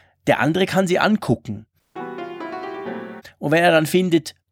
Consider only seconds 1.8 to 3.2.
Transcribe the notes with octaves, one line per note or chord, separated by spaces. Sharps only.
E3 G3 B3 F#4
F4
E4
F#4
G4
G4
A#2 F#3 A3 C4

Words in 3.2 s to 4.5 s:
Und wenn er dann findet,